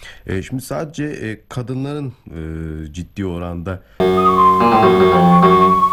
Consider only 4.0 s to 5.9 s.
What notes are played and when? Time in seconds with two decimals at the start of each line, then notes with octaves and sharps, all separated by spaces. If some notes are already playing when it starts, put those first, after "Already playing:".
Already playing: F#2
4.17 D#6
4.27 C#6
4.37 C6
4.61 A#2
4.72 A2
4.82 F#2 C#6
5.00 F#2
5.12 F2
5.43 F#2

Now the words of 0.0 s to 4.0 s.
e, şimdi sadece e, kadınların e, ciddi oranda